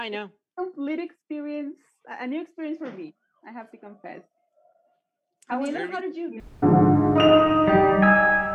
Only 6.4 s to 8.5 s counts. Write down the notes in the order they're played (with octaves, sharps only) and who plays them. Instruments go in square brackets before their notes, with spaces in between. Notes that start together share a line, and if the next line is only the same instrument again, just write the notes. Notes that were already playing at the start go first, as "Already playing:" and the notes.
[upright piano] G#2 D3 F3
D#4 D#6 F7
[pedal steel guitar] G3 G4
G#5 E6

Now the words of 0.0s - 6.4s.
I know. Complete experience, a new experience for me. I have to confess. Camilo, how did you,